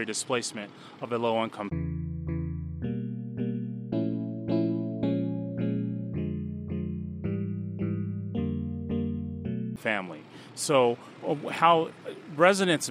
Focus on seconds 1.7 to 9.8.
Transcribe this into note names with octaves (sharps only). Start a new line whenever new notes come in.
E2 C#3 E3
E2 C#3 E3
B2 G3 A#3
B2 G3 A#3
A#2 F3 A3 C#4 E4
A#2 F3 A3 C#4 E4
A#2 F3 G#3 C#4
A#2 F3 G#3 C#4
F2 D3 F3 G#3
F2 D3 F3 G#3
G#2 E3 G3
G#2 E3 G3
F2 D3 G3 A#3
F2 D3 G3 A#3
B2 F#3 A3